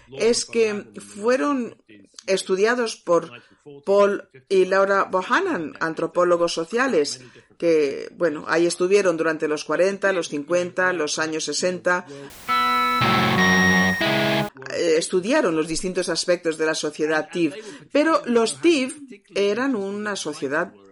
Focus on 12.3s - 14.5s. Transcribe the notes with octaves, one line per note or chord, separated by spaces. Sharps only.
B3 E6
C2 F2 A2 F#3 F#4
F#2 A#6
C#2 G#3 E4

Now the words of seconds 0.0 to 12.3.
es que fueron estudiados por Paul y Laura Bohannan, antropólogos sociales, que, bueno, ahí estuvieron durante los 40, los 50, los años 60,